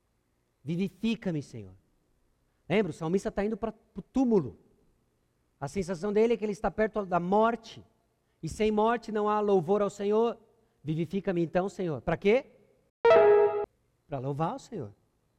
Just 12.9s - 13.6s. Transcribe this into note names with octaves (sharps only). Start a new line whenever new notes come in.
A#4
E5
G#4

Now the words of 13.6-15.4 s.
Para louvar o Senhor.